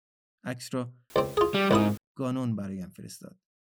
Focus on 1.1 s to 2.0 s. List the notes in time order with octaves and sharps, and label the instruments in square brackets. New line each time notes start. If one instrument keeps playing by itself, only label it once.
[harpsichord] C#2 C4
F4 G#4
[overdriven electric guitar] G3
[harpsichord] C2 E4 D#6 [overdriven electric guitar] G#2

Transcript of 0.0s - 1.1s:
عکس را